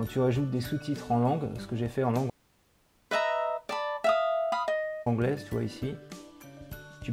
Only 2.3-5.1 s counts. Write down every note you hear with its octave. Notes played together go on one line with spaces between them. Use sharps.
B4 D#5 E5 A#5
D5 A5 B5
E5 F5 D#6
F5 B5 D#6
D#5